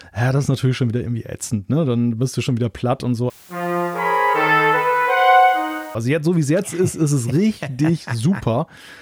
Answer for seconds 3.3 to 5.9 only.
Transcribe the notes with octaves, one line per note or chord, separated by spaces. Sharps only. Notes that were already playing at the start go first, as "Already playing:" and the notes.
F3
G#4 A#4 C5 C#5 B5
D#3 A4
B4
C5 F#5
D#4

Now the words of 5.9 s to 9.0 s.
Also jetzt, so wie es jetzt ist, ist es richtig super.